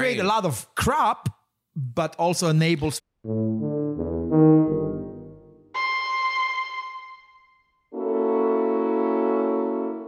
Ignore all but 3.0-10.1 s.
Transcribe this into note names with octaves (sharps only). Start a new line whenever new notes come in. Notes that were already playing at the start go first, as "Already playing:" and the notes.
A2
D3
E2
D#3
G1
C6
A#3 C#4 E4 F#4 A4